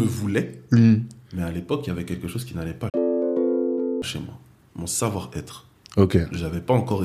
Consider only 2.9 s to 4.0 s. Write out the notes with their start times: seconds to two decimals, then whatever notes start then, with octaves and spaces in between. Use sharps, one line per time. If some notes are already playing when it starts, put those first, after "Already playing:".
2.94 C4 F4 A4 D5
3.22 C5
3.36 C4 F4 A4 B4
3.78 C4 F4 A4